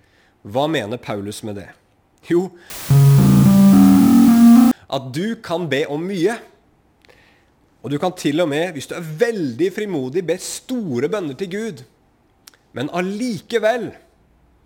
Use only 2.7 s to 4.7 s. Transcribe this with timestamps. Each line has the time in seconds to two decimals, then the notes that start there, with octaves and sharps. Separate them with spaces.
2.90 C#3
3.18 G3
3.45 G3
3.73 C#4
4.00 A#3
4.28 A#3
4.55 C4